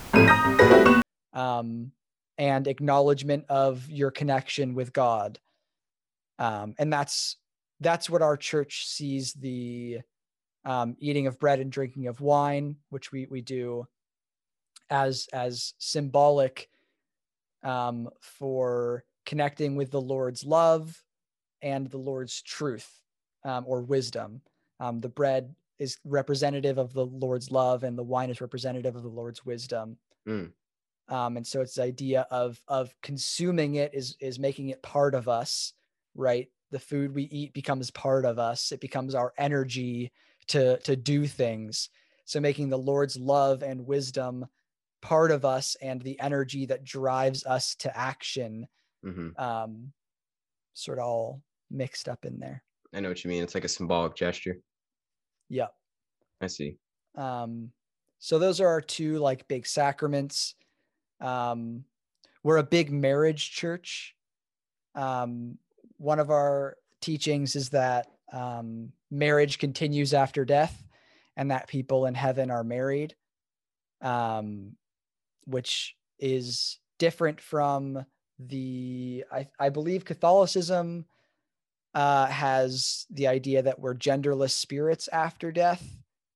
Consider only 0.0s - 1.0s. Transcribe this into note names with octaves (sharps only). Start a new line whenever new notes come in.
G#1 F2 A2 F3 A3 D#7
A#5 D#6 G6 A#6
C2
A#1 F#4 G#4 B4 A#6
G3 A3 C4 E4 F#4 B4
D#2 B3 C#6 F#6 E7